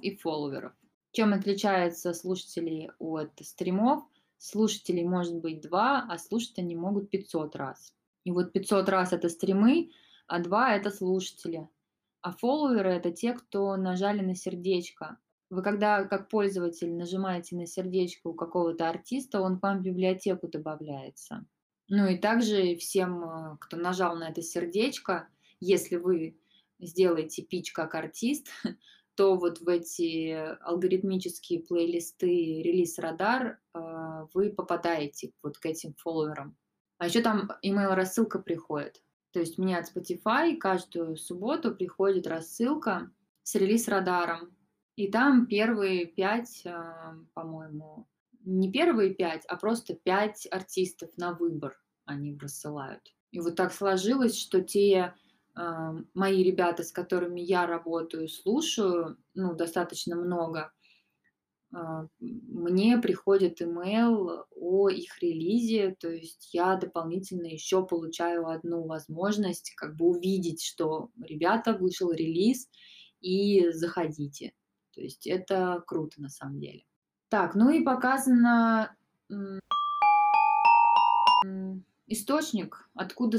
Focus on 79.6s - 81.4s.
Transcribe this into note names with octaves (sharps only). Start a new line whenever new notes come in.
D6
G#5
A5
A#5
B5
B5